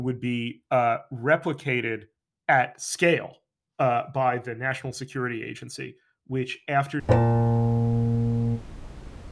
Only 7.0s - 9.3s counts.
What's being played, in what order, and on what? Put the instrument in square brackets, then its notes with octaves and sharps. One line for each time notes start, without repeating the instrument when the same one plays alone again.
[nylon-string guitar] A#2 B4 A5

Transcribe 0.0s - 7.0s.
would be uh, replicated at scale uh, by the National Security Agency, which after